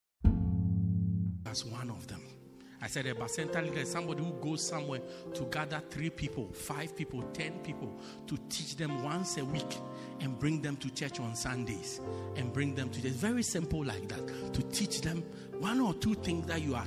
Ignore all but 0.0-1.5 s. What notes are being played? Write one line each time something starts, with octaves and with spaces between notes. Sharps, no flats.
F2 G#2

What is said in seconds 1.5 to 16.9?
as one of them. I said eh, a Bacenta leader is somebody who goes somewhere to gather three people, five people, ten people to teach them once a week and bring them to church on Sundays and bring them to church. Very simple like that. To teach them one or two things that you are